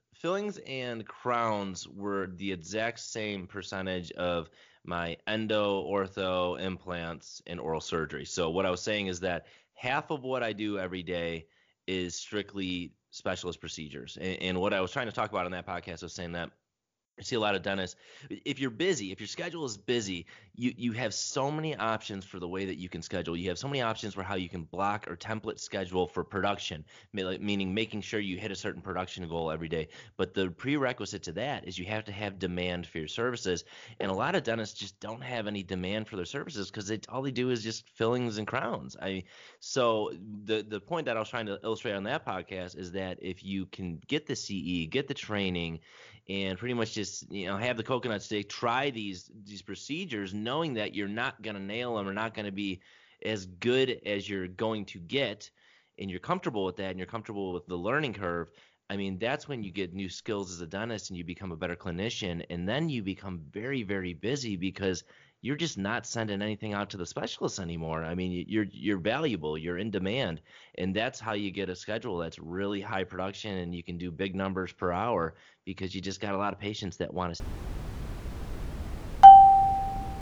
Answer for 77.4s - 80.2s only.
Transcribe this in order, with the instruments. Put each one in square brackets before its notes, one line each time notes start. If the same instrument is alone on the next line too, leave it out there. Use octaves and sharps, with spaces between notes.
[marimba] G5